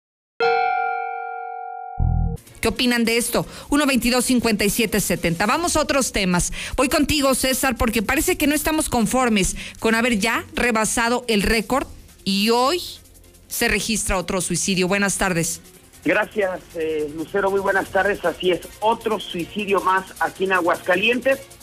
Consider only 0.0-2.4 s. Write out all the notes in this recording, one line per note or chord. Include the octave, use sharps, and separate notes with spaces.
A#4 F#5 G5
E1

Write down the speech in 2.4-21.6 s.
¿Qué opinan de esto? 122-5770. Vamos a otros temas. Voy contigo, César, porque parece que no estamos conformes con haber ya rebasado el récord y hoy se registra otro suicidio. Buenas tardes. Gracias, eh, Lucero. Muy buenas tardes. Así es, otro suicidio más aquí en Aguascalientes.